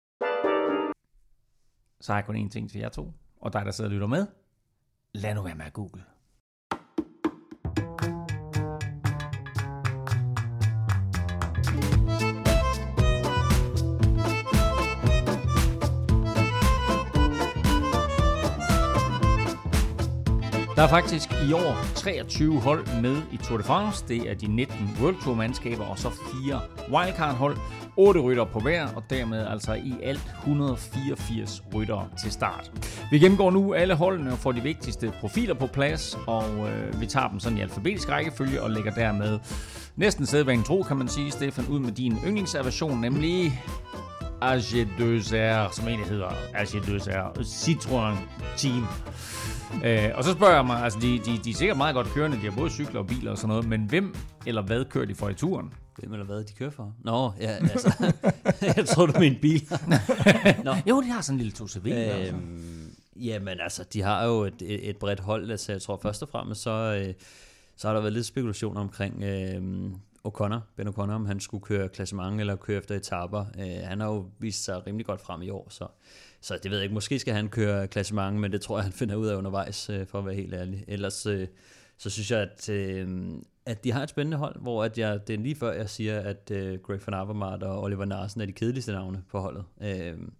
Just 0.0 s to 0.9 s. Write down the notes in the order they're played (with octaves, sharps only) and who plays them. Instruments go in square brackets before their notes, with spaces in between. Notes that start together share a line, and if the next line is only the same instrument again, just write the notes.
[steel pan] G#4 B4 D5 F5 A5
D#4 G4 A4 A#4 C#5 D5
D4 D#4 G#4 A#4